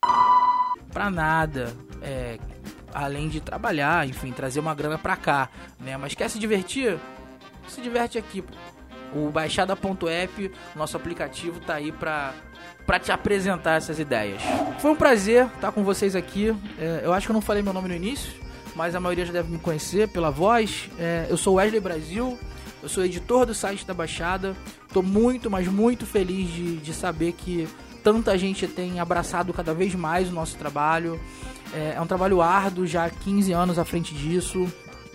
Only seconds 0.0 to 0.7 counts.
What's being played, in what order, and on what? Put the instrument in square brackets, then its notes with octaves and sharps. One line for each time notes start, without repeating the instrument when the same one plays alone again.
[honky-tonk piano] B5
D6
B5